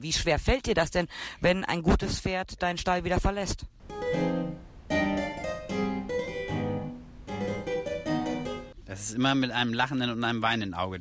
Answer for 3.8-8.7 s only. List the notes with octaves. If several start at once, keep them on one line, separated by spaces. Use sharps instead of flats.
G#4
B4
D3 F3 C4 D#4 G#4 C5
D#2 D#3 G3 D4 D#5 G5
D5 F5
F5
C5 D#5
G#2 G3 C4 G#4 C5
B4
C5
G4 B4
G#2 D#3 B3 D4
G#2 G3 D4 G#4 C5
B4
G#4 C5
G4 B4
B4 D5
G#2 D#3 B3 D#4 C5 D#5
B4 D5
G#4 C5